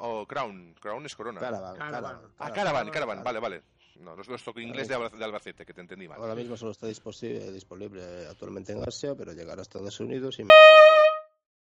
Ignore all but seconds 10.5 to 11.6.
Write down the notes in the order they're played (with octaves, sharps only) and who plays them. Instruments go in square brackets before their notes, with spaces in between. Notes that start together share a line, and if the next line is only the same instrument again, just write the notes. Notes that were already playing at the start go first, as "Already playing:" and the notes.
Already playing: [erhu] D#5